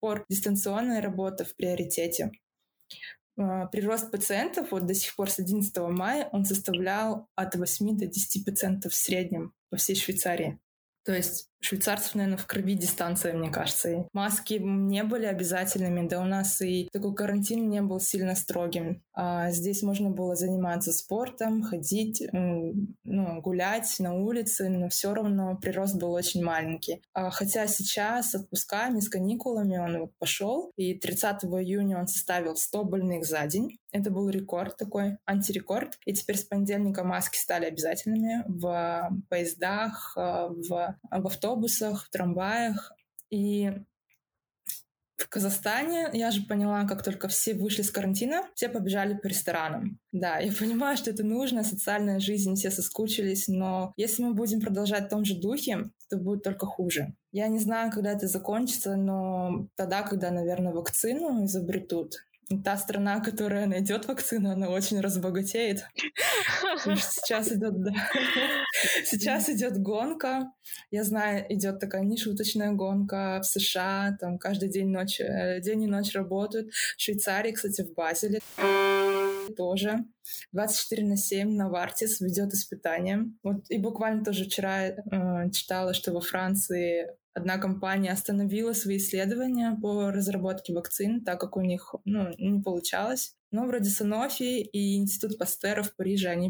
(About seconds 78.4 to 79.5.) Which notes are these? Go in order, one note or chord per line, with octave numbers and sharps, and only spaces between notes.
G3